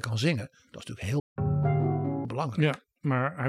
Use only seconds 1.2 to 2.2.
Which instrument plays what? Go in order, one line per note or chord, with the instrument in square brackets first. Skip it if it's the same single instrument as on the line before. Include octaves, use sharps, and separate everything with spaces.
[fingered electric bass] D1 F#2 A#2 [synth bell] D3
[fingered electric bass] G#2 B2 [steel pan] G#3 G4 F5
[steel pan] B3 E4 F#4
C#4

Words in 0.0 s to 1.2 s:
kan zingen. Dat is natuurlijk heel